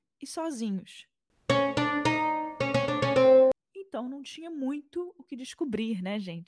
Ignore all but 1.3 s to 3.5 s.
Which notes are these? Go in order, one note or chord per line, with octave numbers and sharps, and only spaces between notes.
C#4
D4
D#4
C#4
C#4
D4
C#4
C4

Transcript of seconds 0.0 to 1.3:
e sozinhos.